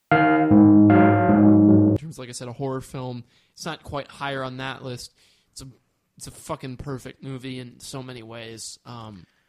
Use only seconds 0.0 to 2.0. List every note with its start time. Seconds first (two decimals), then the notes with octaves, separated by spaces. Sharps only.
0.11 D#3 F5
0.51 G#2
0.90 F#3 F5
1.29 G#2
1.68 F#3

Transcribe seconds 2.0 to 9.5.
terms, of, like I said, a horror film, it's not quite higher on that list. It's a it's a fucking perfect movie in so many ways. Um,